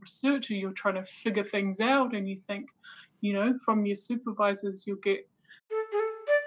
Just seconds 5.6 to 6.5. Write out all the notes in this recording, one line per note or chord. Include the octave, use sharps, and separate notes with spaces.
A4
G#4
A4
D5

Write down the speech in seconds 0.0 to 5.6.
researcher you're trying to figure things out and you think you know from your supervisors you'll get